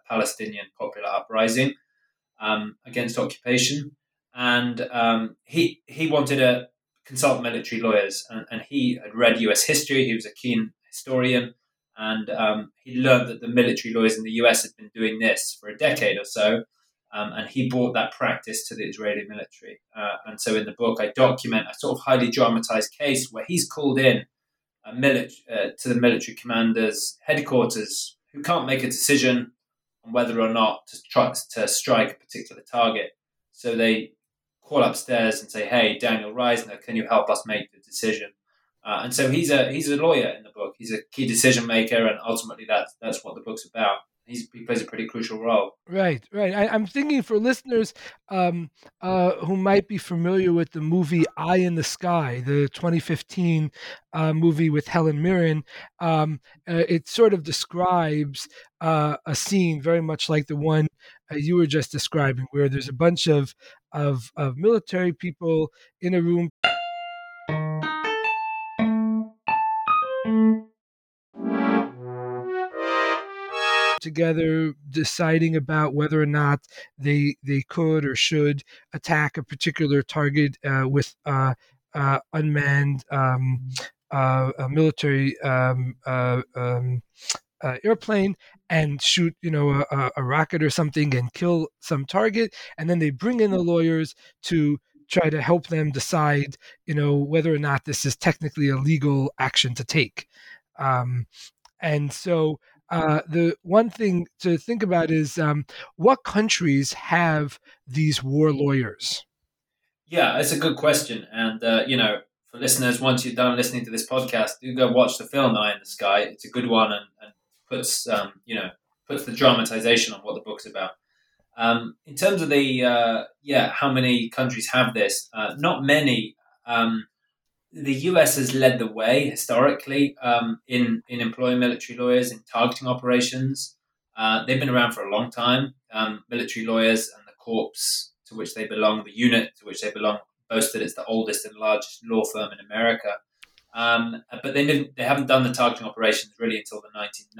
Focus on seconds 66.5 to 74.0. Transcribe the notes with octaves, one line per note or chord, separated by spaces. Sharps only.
F5
D#3
D#4
A4
A5
A3
A5
D#6
C5
A3
G3 A3 A#3 C#4 E4 G4
B2
F#4
E4 G4 A#4 C5 D5 D#5
G4
G4 A#4 D#5 G#5 C#6 E6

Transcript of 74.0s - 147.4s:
together deciding about whether or not they they could or should attack a particular target uh, with uh, uh, unmanned um, uh, military um, uh, um, uh, airplane and shoot, you know, a, a, rocket or something and kill some target, and then they bring in the lawyers to try to help them decide, you know, whether or not this is technically a legal action to take. Um, and so uh, the one thing to think about is um, what countries have these war lawyers? Yeah, it's a good question. And, uh, you know, for listeners, once you're done listening to this podcast, do go watch the film Eye in the Sky. It's a good one and, and puts, um, you know, puts the dramatization on what the book's about. Um, in terms of the uh, yeah, how many countries have this? Uh, not many. Um, the US has led the way historically um, in in employing military lawyers in targeting operations. Uh, they've been around for a long time. Um, military lawyers and the corps to which they belong, the unit to which they belong, boasted it's the oldest and largest law firm in America. Um, but they didn't, they haven't done the targeting operations really until the